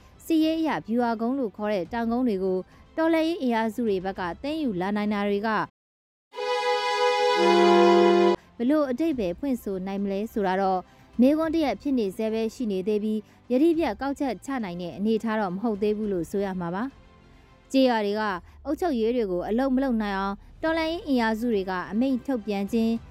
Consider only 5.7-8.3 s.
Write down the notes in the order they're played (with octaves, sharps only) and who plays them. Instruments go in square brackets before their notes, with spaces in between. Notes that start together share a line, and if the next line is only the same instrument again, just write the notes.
[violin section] G#4 B4
[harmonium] G3 F4